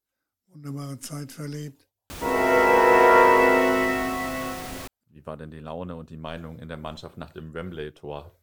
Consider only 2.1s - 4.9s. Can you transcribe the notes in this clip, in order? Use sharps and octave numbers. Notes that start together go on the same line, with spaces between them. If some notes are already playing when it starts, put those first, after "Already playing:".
C#2 C4 F#4 A#4 B4 E5